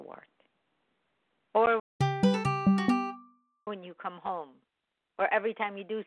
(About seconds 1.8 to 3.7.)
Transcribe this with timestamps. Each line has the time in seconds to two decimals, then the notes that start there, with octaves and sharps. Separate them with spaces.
2.00 C#3 G4
2.23 G3 B4
2.34 A4
2.45 C#3 G4
2.67 G3
2.78 F#4
2.88 B3 G4